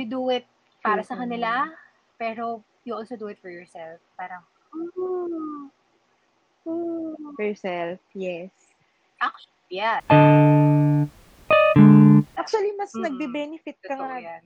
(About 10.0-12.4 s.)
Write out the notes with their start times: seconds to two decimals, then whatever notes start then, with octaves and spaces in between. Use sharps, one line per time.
10.10 D3 D#5 A5
11.51 D5 D#5
11.76 D3 G#3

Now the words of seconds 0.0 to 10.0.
do it para sa Mm-mm. kanila, pero you also do it for yourself. Parang, oh. For yourself, yes. Actually, yeah.